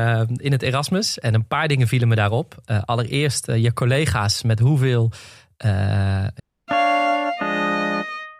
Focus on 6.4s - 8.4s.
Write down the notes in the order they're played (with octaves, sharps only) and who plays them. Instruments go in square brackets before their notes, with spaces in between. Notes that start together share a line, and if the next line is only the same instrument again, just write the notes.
[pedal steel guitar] D4 C#5 [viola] F5
[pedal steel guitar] F3 G#3 D4 [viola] D#5